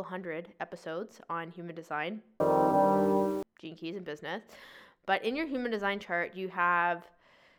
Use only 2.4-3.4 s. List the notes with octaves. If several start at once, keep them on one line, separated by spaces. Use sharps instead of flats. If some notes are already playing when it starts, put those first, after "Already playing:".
Already playing: F2 D#3 G3 C4 D#4
G2 D#3 G3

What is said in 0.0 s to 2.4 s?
hundred episodes on human design,